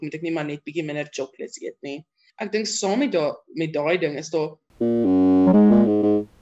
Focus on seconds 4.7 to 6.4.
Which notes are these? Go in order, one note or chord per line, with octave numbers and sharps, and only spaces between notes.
A#2
F#2
F#3
G#2 G#3
A#2
G#2
G#2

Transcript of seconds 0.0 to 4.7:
Moet ek nie maar net bietjie minder chocolates eet nie? Ek dink saam met daai met daai ding is daar